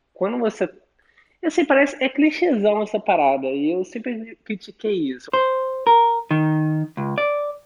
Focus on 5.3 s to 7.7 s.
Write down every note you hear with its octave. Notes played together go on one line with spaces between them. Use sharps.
C5
A#4
D#3
C#2
D5